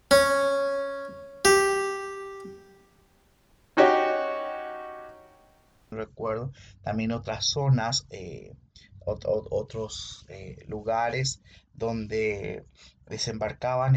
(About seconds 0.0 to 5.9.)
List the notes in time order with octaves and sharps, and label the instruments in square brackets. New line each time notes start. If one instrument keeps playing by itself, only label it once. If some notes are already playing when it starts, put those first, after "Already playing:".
[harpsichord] C#4
G4
[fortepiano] C#4 D#4 F#4 G4 C#5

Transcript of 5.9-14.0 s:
no recuerdo, también otras zonas otros eh, lugares donde desembarcaban.